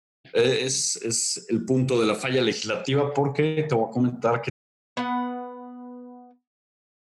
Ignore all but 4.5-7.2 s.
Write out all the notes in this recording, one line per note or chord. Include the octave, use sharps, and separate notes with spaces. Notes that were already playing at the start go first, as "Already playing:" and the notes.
B3 F#5